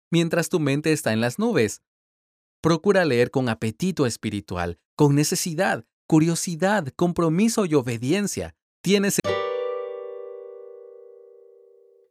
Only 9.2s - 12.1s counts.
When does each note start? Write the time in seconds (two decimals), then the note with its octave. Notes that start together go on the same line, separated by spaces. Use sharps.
9.24 G4 A#4 B4 C#5 D5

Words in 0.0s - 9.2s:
mientras tu mente está en las nubes. Procura leer con apetito espiritual, con necesidad, curiosidad, compromiso y obediencia. Tienes